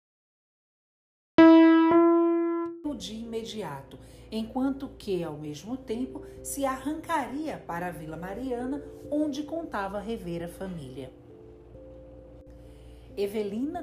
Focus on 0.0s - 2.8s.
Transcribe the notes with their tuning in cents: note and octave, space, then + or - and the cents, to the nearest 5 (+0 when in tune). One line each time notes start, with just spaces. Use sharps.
E4 -20
E4 +40